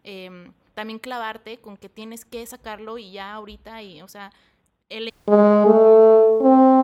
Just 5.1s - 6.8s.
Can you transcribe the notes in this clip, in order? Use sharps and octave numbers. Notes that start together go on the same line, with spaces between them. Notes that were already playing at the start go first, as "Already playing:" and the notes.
G#3
A3
C4